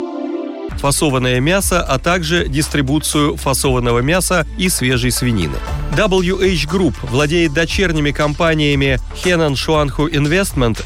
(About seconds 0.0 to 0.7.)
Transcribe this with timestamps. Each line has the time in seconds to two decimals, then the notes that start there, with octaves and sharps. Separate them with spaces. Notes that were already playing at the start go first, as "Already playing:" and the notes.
Already playing: C4 D4 E4 F4
0.30 E4 G4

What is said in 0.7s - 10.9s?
фасованное мясо, а также дистрибуцию фасованного мяса и свежей свинины. WH Group владеет дочерними компаниями Henan Shuanghu Investment